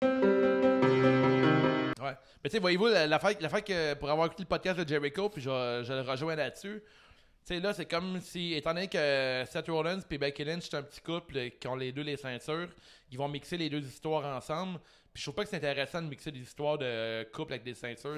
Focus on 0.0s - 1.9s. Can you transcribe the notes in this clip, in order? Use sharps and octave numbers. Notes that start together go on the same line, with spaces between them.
C4
G3
C4
C4
C3
C4
C3
D#3
C3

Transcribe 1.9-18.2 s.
Ouais. Mais tu sais, voyez-vous, la- l'affaire l'affaire que pour avoir écouté le podcast de Jericho, puis je, je le rejoins là-dessus. Tu sais, là, c'est comme si, étant donné que Seth Rollins et Becky Lynch, c'est un petit couple qui ont les deux les ceintures, ils vont mixer les deux histoires ensemble. Puis je trouve pas que c'est intéressant de mixer des histoires de couple avec des ceintures.